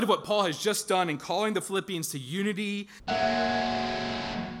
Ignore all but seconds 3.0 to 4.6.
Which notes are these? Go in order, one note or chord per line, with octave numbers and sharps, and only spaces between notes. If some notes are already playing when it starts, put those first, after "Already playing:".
F#3 G#3 A#3 E5 F#5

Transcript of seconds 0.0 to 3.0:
of what Paul has just done in calling the Philippians to unity